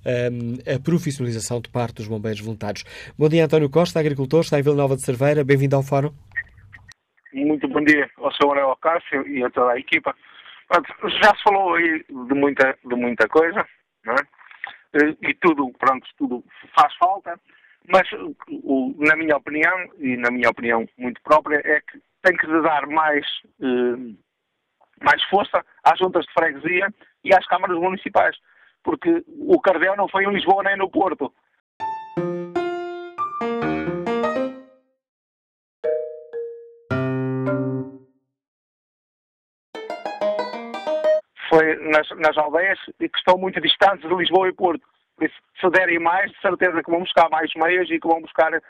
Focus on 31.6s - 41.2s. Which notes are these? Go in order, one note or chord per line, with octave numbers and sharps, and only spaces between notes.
A5
F3
F4
D6
A#3
D#2
F3
A#3
D#5
C4
A#4 B4 D#5
A#4
C3 F6
C#4 D5 F6
A4
F5
G#5
G#3
B4
A#3
G4
D#4
D#5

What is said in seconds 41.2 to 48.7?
foi nas, nas aldeias que estão muito distantes de Lisboa e Porto. Por se derem mais, de certeza que vão buscar mais meios e que vão buscar